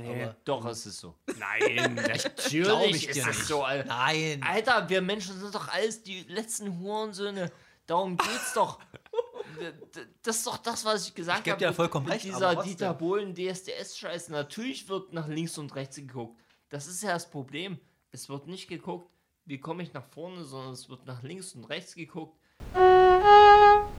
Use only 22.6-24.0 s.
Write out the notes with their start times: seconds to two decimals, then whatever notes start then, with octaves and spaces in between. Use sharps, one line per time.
22.76 F#4
23.24 G#4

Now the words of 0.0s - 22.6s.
Aber Doch, es ist so. Nein, glaube Natürlich ich ist dir es nicht. so, Alter. Nein. Alter, wir Menschen sind doch alles die letzten Hurensöhne. Darum geht's doch. Das ist doch das, was ich gesagt Ich habe. dir mit- vollkommen recht, Dieser. Dieter Bohlen DSDS-Scheiß. Natürlich wird nach links und rechts geguckt. Das ist ja das Problem. Es wird nicht geguckt, wie komme ich nach vorne, sondern es wird nach links und rechts geguckt.